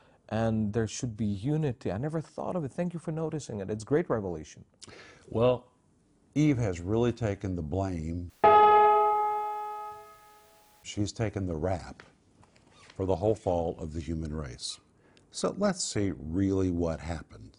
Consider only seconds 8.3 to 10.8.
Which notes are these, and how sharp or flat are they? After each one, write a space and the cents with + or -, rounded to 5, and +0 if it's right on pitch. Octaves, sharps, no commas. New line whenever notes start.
G#4 +20 E5 +0